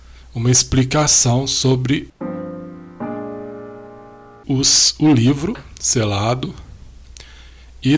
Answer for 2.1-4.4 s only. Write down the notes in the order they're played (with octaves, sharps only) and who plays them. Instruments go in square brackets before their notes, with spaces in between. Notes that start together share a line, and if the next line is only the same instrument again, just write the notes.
[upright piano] G2 F3 C4
A#2 G#3 D4 G#4 D5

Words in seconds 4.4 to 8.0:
os, o livro selado e